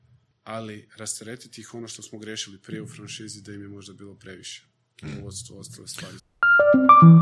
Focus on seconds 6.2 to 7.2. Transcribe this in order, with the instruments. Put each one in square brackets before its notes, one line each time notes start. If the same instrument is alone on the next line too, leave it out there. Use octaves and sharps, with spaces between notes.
[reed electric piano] F6
D5
C4
D6
E3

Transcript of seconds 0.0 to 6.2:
ali rasteretiti ih ono što smo grešili prije u franšizi da im je možda bilo previše knjigovodstvo, ostale stvari.